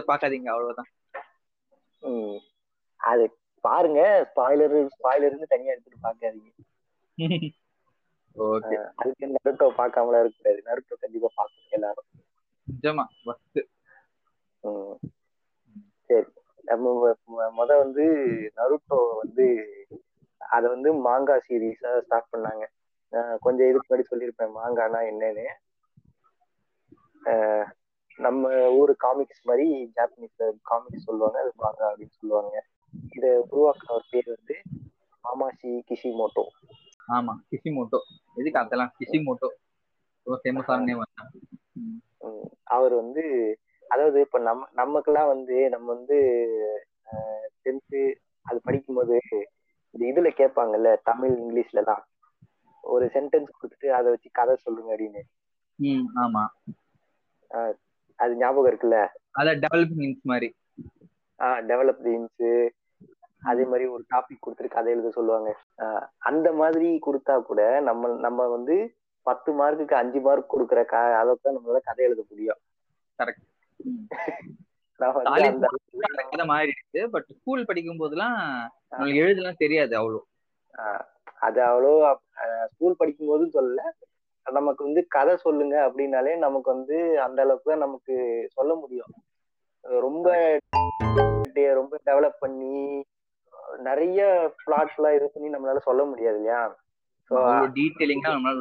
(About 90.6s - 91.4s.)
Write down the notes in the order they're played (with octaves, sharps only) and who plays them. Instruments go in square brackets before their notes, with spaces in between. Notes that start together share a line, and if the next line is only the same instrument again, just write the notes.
[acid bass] F2 [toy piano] A5 B5
[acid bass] E2 [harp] A2 C6
[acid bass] G#1 [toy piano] G#4 C#5 G5